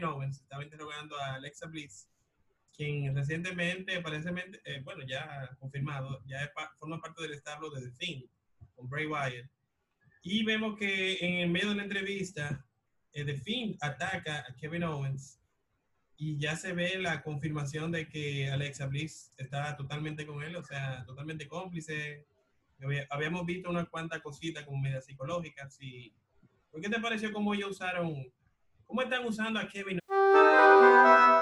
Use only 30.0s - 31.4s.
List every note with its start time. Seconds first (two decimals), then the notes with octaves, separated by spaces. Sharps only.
30.10 G4
30.34 D#4 A4
30.52 C5
30.58 G4 B4
30.80 B3 C5
31.04 B3 E5